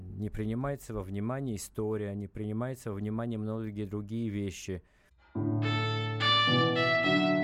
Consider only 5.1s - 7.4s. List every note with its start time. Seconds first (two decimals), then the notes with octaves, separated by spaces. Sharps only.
5.35 A2 D3
5.63 A4
6.20 D5
6.47 B2 E3
6.76 E5
7.04 D3 F#3 E5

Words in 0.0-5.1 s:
не принимается во внимание история, не принимается во внимание многие другие вещи.